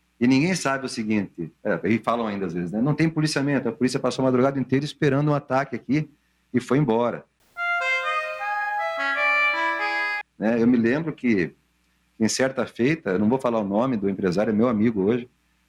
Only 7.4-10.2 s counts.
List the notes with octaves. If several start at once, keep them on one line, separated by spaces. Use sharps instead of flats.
F5
C5
D#5
G#5
E5
C#4
D5
E4
G#4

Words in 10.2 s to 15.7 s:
né? Eu me lembro que, em certa feita, eu não vou falar o nome do empresário, é meu amigo hoje,